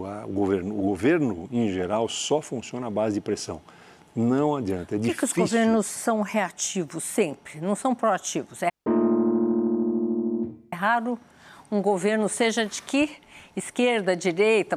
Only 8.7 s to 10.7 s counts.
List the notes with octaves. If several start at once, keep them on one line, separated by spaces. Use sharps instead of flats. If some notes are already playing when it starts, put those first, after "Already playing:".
A3 A#3 D#4 F4